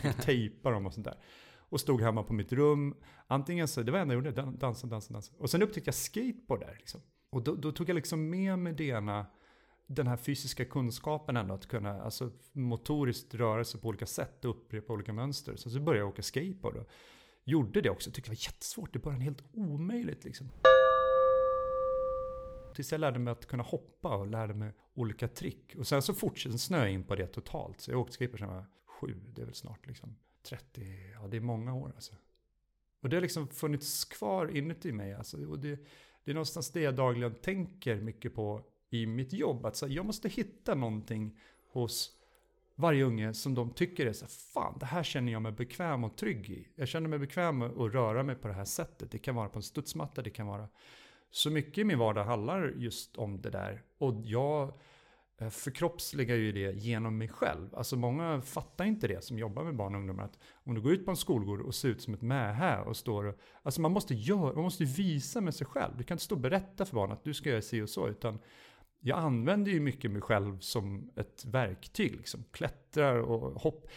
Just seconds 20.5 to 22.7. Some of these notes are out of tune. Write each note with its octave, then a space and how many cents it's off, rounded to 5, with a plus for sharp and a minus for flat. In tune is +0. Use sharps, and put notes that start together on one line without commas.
C5 +0 D6 +0